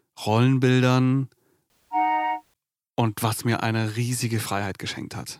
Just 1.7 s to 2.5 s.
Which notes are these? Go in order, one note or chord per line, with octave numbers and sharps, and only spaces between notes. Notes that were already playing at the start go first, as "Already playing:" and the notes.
D#4 F#5 A#5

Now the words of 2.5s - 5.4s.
und was mir eine riesige Freiheit geschenkt hat.